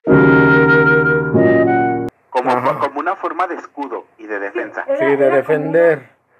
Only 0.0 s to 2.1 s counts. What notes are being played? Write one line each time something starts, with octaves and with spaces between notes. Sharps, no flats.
D#2 C#3 F#3 D#4 A#4
A#2 F#3 C#4 D#5
F#5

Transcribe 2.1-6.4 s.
Como, como una forma de escudo y de defensa. Sí, de defender.